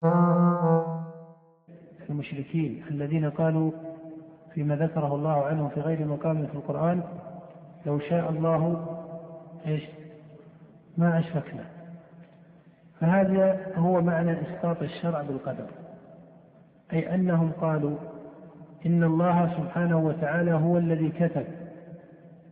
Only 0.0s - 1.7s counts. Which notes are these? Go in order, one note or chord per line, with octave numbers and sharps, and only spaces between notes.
E3
F3
E3
F3
E3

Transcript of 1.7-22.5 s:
المشركين الذين قالوا فيما ذكره الله عنه في غير مقام في القرآن لو شاء الله إيش؟ ما أشركنا. فهذا هو معنى إسقاط الشرع بالقدر. أي أنهم قالوا إن الله سبحانه وتعالى هو الذي كتب